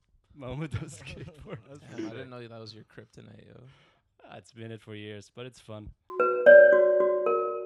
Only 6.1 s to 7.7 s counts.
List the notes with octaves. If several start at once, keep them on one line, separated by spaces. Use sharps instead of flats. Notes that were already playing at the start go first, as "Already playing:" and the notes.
Already playing: F#4
B4
C#5 D5
F#4
F#4
A#4